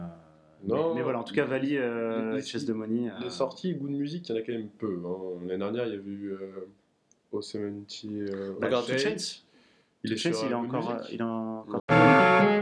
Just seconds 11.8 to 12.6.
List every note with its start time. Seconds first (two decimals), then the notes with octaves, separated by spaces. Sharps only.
11.90 B2 D#3 E3 A4 C#5 F5
12.05 C3
12.19 F#3
12.40 G#3 G#4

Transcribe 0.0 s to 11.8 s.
euh, Non, mais, mais voilà, en tout cas, Vali, euh, les- de Money. Les euh, sorties, goût de musique, il y en a quand même peu. hein. L'année dernière, il y avait eu euh, Osementi. Euh, bah. Chainz. Il est sur, il est euh, encore, euh, il est encore Non.